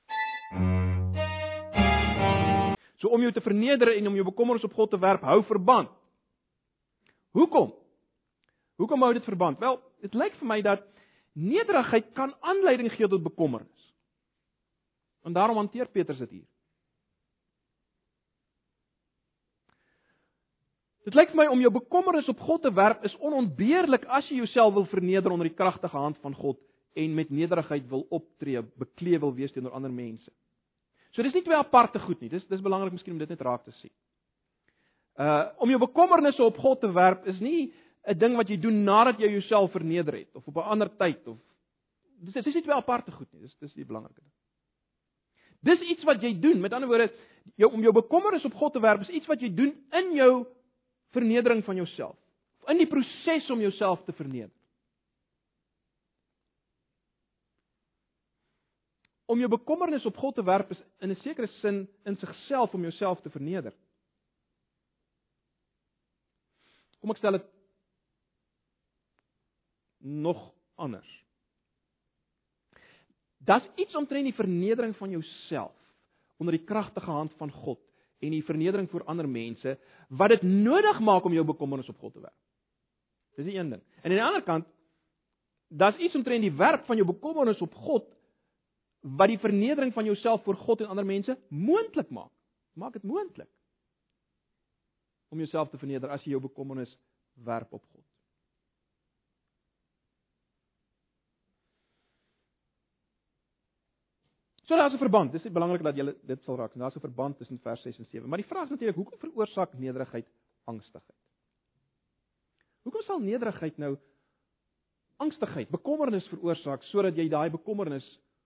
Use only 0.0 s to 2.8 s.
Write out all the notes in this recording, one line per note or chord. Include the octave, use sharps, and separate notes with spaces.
A5 B6
F#2
D#4
D2 A2 G3 G#4 F5
F#2 A2 D#3 G3